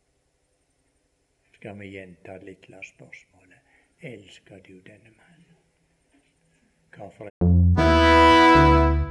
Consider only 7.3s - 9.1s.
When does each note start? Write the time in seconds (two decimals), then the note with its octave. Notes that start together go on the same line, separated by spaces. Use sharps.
7.41 F2
7.78 D#2 B3 E4
8.55 D2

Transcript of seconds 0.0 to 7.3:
Skal vi gjenta det lille spørsmålet elsker du denne mannen? Hvorfor